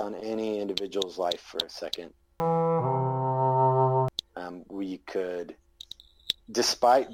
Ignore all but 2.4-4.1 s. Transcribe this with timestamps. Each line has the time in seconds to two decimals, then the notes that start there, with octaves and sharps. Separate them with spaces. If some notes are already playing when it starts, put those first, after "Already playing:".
Already playing: E3
2.80 B2
2.86 C3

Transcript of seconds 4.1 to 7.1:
um, we could, despite